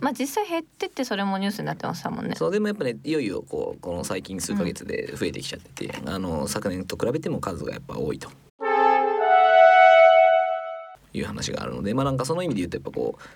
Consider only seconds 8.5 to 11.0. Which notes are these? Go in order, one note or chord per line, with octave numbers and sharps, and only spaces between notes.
C4 G#4 A4
E5 F#5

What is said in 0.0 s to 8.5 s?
まあ実際減ってってそれもニュースになってましたもんね。そうでもやっぱねいよいよこうこの最近数ヶ月で増えてきちゃってて、あの昨年と比べても数がやっぱ多いと。